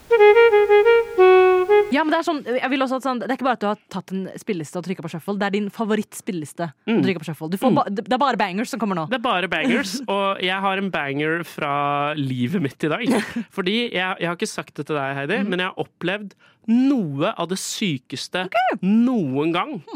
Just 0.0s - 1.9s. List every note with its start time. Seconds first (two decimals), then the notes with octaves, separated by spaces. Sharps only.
0.11 A#4
0.18 G#4
0.35 A#4
0.51 G#4
0.68 G#4
0.84 A#4
1.17 F#4
1.68 G#4